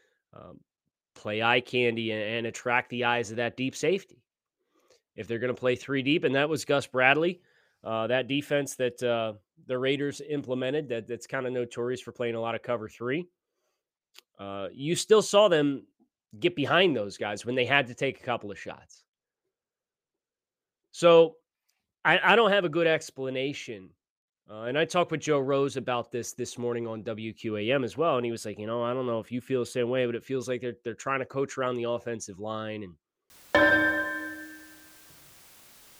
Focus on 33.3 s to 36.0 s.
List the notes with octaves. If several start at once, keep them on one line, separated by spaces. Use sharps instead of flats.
D#4 D5 G6 A6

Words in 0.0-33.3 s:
um, play eye candy and, and, attract the eyes of that deep safety. If they're going to play three deep, and that was Gus Bradley, uh, that defense that uh, the Raiders implemented, that that's kind of notorious for playing a lot of cover three. Uh, you still saw them get behind those guys when they had to take a couple of shots. So I, I don't have a good explanation. Uh, and I talked with Joe Rose about this this morning on WQAM as well, and he was like, you know, I don't know if you feel the same way, but it feels like they're they're trying to coach around the offensive line, and